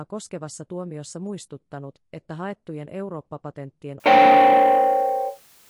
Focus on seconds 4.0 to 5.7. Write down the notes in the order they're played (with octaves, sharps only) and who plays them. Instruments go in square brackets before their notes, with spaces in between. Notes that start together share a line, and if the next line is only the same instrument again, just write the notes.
[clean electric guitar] A#4 C5 C#5 F#5 G5